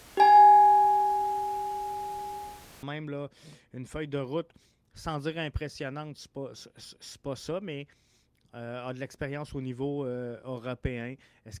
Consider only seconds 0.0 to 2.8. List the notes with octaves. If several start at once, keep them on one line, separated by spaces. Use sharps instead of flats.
G4 G#5